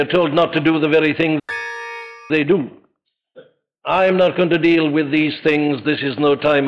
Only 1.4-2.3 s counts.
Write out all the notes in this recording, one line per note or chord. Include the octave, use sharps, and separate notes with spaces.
A#4 D6 G#6 A6 C#7 D#7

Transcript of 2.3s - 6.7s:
they do. I'm not going to deal with these things. This is no time,